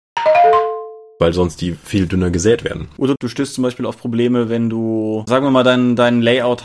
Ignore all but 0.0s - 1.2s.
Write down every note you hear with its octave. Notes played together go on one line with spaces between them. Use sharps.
A#5
D#5
F5
A4
C6